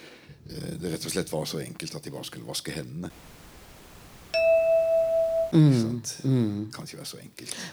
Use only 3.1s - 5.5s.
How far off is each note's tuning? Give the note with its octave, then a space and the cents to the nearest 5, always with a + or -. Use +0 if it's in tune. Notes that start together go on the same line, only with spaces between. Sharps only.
E5 -10